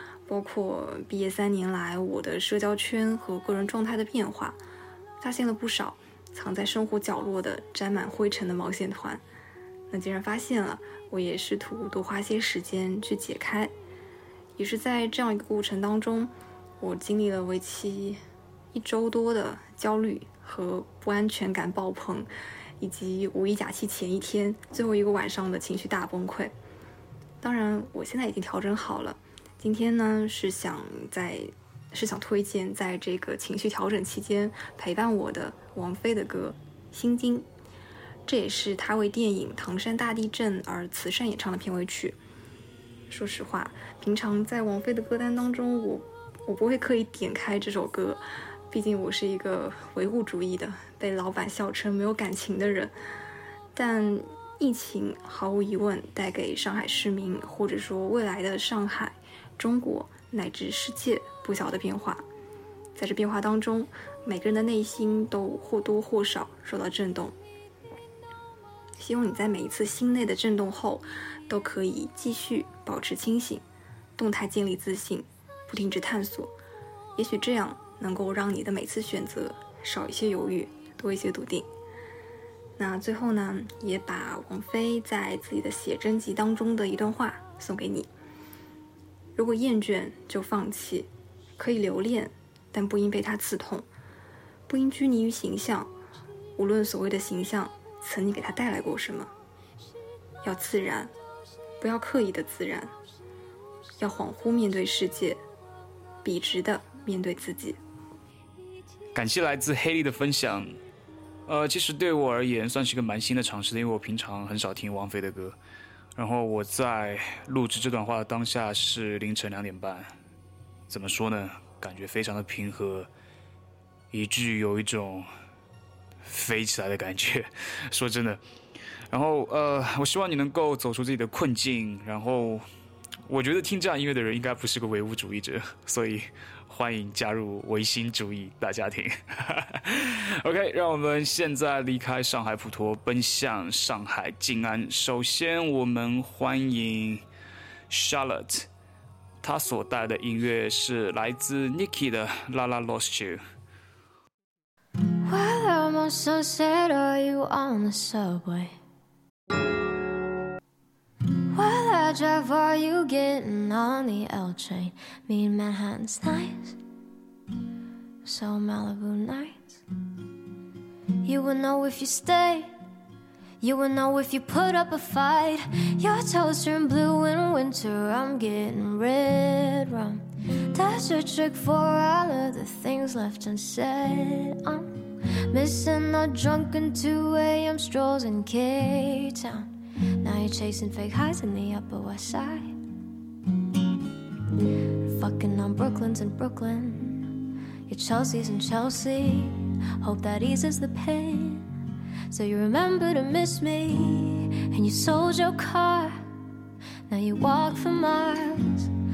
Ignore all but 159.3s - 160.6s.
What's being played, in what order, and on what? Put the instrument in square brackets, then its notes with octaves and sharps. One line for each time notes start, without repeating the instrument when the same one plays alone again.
[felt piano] D2 D6 [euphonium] F#3 [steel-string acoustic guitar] G#4 [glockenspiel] F6 A#6 E7